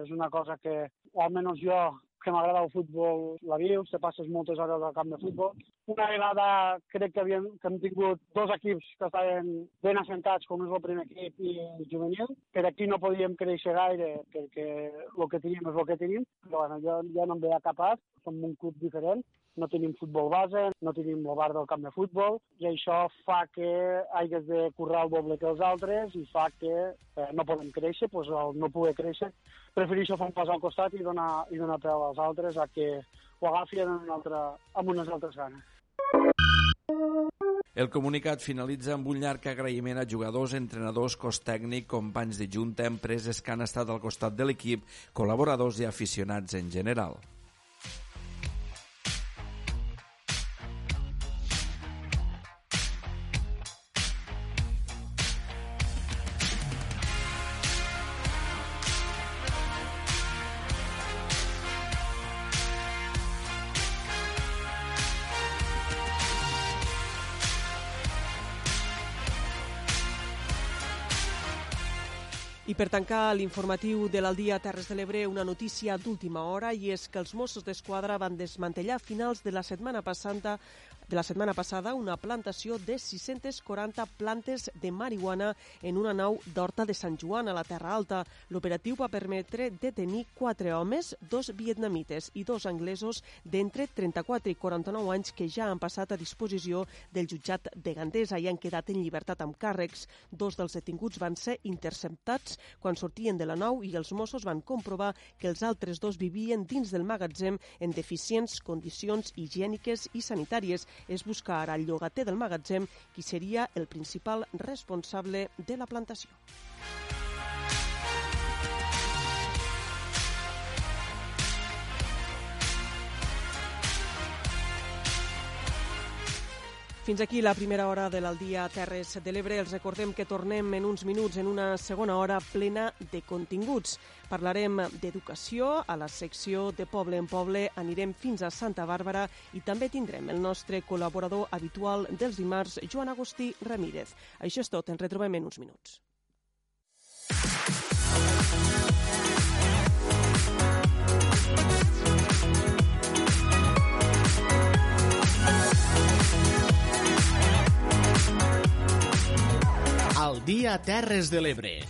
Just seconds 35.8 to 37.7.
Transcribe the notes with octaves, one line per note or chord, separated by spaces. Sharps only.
C#5
C#4 E4 G#4 B4 C5 D5
D#2 D#6 F#6 G6
D#4
G4